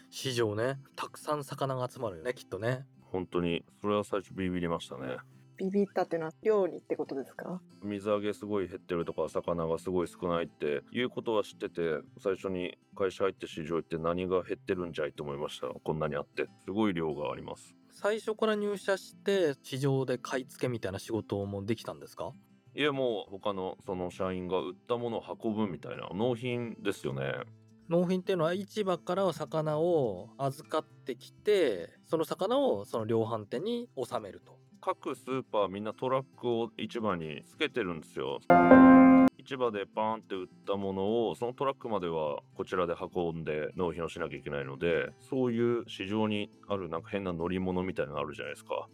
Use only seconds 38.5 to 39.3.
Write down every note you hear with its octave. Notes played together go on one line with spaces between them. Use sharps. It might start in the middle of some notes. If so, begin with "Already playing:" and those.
Already playing: F3 C4 F5
C4